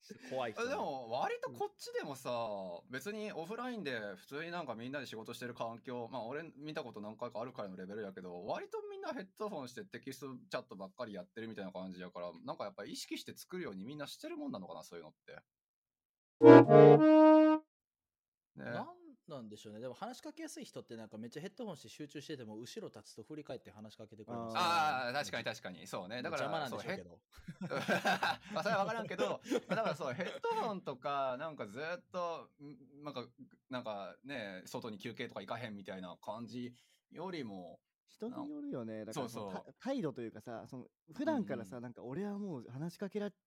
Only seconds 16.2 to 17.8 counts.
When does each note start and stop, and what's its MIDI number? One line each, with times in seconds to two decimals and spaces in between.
16.43 16.59 47
16.43 16.59 61
16.43 16.59 62
16.43 16.59 64
16.43 16.59 70
16.66 16.94 50
16.66 16.94 56
16.66 16.94 58
16.97 17.54 63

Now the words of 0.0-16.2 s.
怖い人でも割とこっちでもさ別にオフラインで普通になんかみんなで仕事してる環境まあ俺見たこと何回かあるからいのレベルやけど割とみんなヘッドホンしてテキストチャットばっかりやってるみたいな感じやからなんかやっぱり意識して作るようにみんなしてるもんなのかなそういうのって。